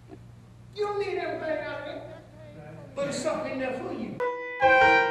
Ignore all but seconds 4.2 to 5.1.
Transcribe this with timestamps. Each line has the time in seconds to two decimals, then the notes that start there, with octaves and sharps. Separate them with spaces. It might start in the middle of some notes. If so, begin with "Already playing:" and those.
Already playing: B4
4.61 C5 G5
4.81 A#4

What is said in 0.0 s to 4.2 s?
You don't need everything out of there, but it's something there for you.